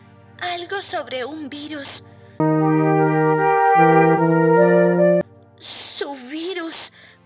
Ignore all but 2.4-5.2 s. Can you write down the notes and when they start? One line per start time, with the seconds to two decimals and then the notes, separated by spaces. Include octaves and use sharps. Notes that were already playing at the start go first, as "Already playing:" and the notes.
Already playing: D#3 D#4
2.57 G4
2.97 A#4
3.36 G4
3.77 E3 A#4
4.17 E3 A#4
4.56 F3 D5
4.97 D5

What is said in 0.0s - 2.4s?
algo sobre un virus,